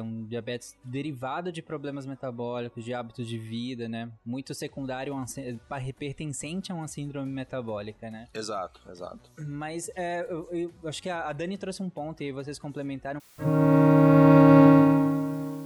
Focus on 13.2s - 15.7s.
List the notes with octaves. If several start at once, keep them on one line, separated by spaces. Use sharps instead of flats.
D#3 C#4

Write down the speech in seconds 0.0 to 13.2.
é um diabetes derivado de problemas metabólicos, de hábitos de vida, né? Muito secundário, pa- pertencente a uma síndrome metabólica, né? Exato, exato. Mas é, eu, eu acho que a, a Dani trouxe um ponto e vocês complementaram